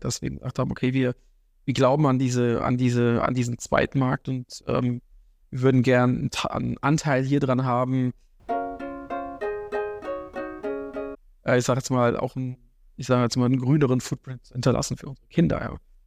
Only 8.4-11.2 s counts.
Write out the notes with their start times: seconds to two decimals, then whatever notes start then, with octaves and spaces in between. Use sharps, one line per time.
8.49 C#4 F#4 A#4 F5
8.79 C#4 F4 C5
9.10 C#4 F4 C5
9.41 G#4 C5 D#5 G#5
9.72 G#4 C5 D#5 G#5
10.02 D#4 F#4 C#5
10.33 D#4 F#4 C#5
10.63 C#4 G#4 D#5
10.94 C#4 G#4 D#5